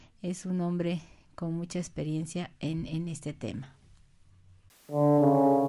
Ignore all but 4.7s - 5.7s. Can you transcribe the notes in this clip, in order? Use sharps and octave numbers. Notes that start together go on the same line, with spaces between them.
D3
C#3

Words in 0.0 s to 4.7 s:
es un hombre con mucha experiencia en, en este tema.